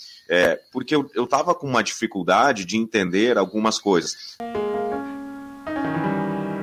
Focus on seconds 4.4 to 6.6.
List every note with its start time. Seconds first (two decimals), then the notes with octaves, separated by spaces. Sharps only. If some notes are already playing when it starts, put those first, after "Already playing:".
Already playing: A#3
4.55 G#3
4.74 A#3
4.92 C#4
5.67 D#4
5.76 C#4
5.84 D#3
5.94 E3
6.04 G3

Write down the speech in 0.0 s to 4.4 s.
É, porque eu estava com uma dificuldade de entender algumas coisas.